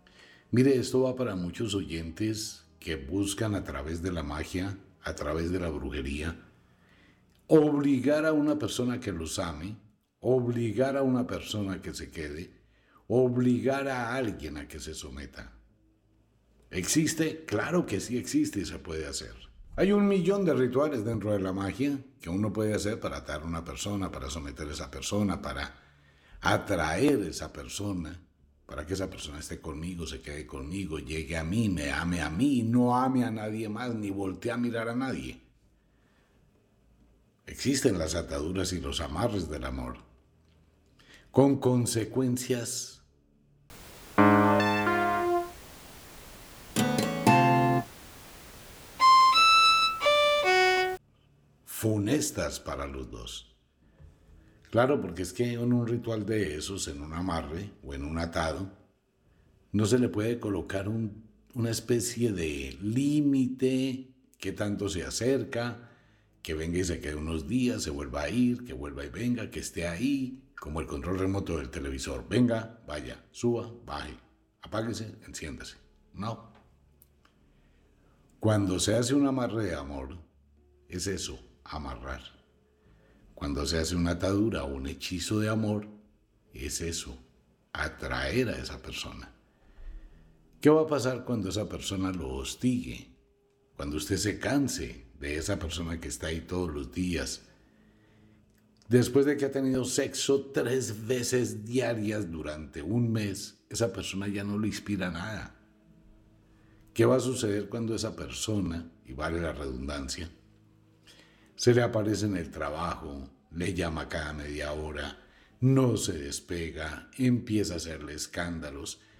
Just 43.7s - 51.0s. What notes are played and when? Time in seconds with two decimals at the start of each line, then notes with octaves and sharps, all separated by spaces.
44.18 G#2 D4
44.60 A5
44.86 F4
46.76 D2 B3
46.98 E2 C#4
47.27 D2 C3 F4 A5
49.00 C6
49.34 E6
50.01 D5
50.44 F#4